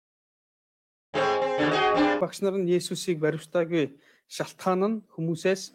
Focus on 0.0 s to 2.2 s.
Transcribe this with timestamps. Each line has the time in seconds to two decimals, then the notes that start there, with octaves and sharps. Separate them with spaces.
1.14 A2 G#3 C4
1.42 C4
1.58 D#2 B2 D3
1.71 F#4 G#4 D#5
1.94 G2 C4 D4